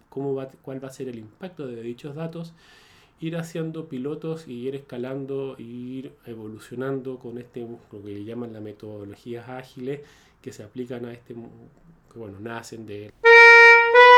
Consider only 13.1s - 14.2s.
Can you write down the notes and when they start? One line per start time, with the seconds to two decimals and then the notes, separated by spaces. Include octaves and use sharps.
13.25 A#4
13.94 B4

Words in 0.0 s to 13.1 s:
cómo va, cuál va a ser el impacto de dichos datos, ir haciendo pilotos y ir escalando y ir evolucionando con este, lo que llaman las metodologías ágiles que se aplican a este, que bueno, nacen de